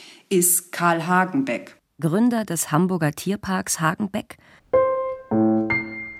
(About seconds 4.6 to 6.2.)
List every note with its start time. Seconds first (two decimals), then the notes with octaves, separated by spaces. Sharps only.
4.73 C5
5.31 A2
5.70 C7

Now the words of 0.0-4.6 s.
ist Karl Hagenbeck. Gründer des Hamburger Tierparks Hagenbeck,